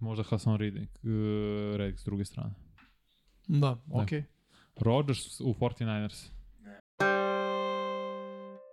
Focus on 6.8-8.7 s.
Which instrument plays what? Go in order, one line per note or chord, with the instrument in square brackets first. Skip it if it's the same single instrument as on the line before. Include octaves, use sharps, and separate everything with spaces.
[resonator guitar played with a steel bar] G3 [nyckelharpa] C5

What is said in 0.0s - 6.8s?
Možda Hasan Redding, uh, Redding s druge strane. Da, okej. Rodgers u 49ers.